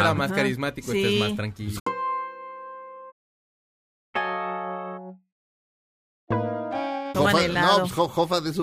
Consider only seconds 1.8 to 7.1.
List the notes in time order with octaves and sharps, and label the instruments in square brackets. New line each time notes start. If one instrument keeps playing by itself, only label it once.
[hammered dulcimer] C5
[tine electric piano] F#3 [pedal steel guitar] A4 C#5 D#5 [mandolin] F5 G#5 A5
[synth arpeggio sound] A2 B4 [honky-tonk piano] A#3 [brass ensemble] D#4 E4 F5
[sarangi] C#4 [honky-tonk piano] G5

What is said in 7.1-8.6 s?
Jofa- no, pues Jo- Jofa de eso.